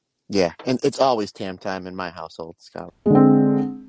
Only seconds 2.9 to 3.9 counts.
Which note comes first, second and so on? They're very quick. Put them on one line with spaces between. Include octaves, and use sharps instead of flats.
G#3 D3 C4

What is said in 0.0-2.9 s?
Yeah, and it's always tam time in my household, Scott.